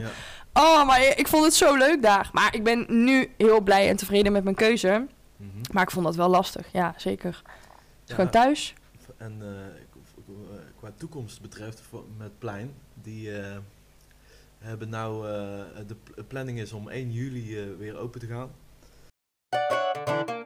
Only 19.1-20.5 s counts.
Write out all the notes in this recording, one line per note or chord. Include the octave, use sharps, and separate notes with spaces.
D5 F#5
D4 C#5 E5 F#5
D3
D3 E3 D4 E4
A#3